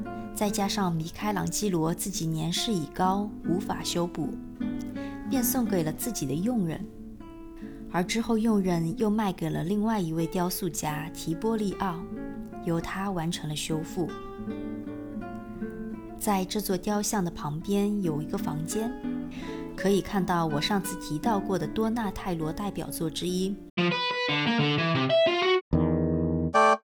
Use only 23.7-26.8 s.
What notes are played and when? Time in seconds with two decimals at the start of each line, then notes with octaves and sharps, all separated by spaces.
23.78 F3
23.92 B4
24.11 B4
24.28 D3
24.47 A#3
24.59 D3
24.78 E3
24.95 C3
25.10 E5
25.27 F4
25.42 F#4
25.73 E2 D#3
26.54 A3 D5 G5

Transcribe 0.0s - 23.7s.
再加上米开朗基罗自己年事已高，无法修补，便送给了自己的佣人，而之后佣人又卖给了另外一位雕塑家提波利奥，由他完成了修复。在这座雕像的旁边有一个房间，可以看到我上次提到过的多纳泰罗代表作之一